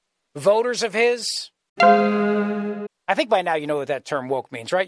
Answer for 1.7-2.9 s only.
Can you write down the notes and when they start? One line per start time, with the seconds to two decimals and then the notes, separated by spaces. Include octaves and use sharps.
1.80 G#3 C5 F5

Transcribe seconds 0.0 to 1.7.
voters of his,